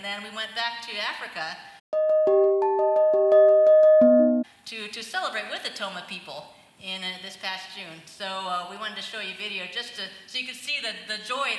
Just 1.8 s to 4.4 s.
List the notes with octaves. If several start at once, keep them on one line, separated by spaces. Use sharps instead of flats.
D#5
D#5
G4
G4
A5
D#5
D#5
G4
D#5
D#5
D#5
D#5
B3
D#4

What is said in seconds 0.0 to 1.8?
then we went back to Africa